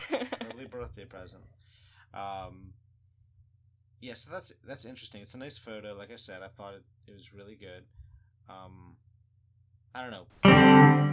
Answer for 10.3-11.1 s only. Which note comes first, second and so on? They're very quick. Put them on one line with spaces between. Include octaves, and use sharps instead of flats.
G3 C4 D3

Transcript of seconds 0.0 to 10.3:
Early birthday present. Um, yeah, so that's that's interesting. It's a nice photo. Like I said, I thought it, it was really good. Um, I don't know.